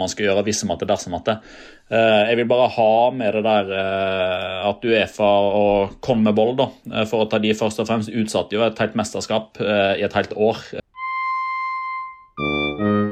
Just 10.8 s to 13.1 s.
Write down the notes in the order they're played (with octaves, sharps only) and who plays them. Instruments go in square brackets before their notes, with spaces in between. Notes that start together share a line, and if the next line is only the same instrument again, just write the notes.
[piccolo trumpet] C6
[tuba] D2 [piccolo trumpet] D6
[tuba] G#2 [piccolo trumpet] D#5